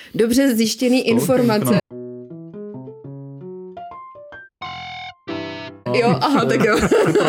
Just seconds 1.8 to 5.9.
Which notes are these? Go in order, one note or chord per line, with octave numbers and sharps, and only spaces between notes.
B2
E3
G#3
C3
A4
C#3
F#3
F5
C6
D5
G6
F5 F#5 C6
G2 E3 G4 E5